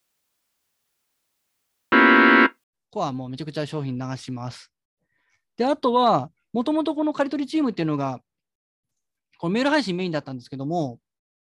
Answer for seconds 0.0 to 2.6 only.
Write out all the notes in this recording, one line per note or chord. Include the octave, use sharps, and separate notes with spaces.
A#3 B3 C#4 E4 F4 G4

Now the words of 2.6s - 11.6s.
こはもうめちゃくちゃ商品流します。で、あとは、もともとこの刈り取りチームっていうのが、このメール配信メインだったんですけども、